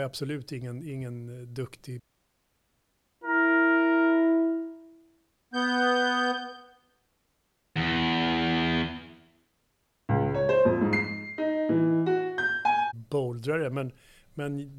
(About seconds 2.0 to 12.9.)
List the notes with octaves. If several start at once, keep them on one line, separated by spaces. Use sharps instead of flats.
E4 A#4
B3 G6
E2
C#2
C#5
C5
F2
G#2
C7
D#4
E3
F#4
G6
G#5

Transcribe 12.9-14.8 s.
bouldrare, men, men